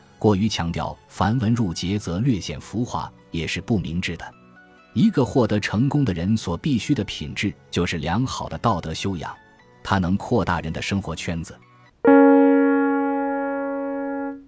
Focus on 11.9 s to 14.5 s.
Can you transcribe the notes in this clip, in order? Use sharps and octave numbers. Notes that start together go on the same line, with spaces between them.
C#4 A#4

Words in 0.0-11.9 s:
过于强调繁文缛节则略显浮华，也是不明智的。一个获得成功的人所必须的品质，就是良好的道德修养，它能扩大人的生活圈子。